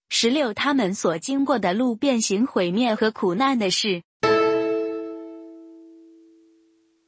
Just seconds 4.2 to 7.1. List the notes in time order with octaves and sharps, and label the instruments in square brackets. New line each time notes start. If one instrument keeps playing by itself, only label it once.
[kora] E4 A4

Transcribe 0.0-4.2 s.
十六，他们所经过的路变形毁灭和苦难的事。